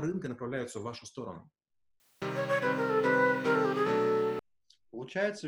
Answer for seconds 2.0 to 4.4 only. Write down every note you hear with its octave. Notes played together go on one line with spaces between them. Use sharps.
C3 D#3 G3 C4
C#5
C#5
C3 D#3 G3 C4 B4
A#4
A4
C3 D#3 G3 C4 B4
C3 D#3 G3 C4 A#4
A4
G4
G#4
B2 F#3 A3 D4 A4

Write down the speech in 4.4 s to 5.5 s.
Получается,